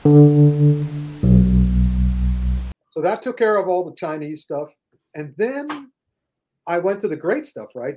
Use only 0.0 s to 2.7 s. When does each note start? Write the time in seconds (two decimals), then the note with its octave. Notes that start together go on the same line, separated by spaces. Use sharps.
0.05 D3
1.23 B1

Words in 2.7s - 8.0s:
So that took care of all the Chinese stuff, and then I went to the great stuff, right?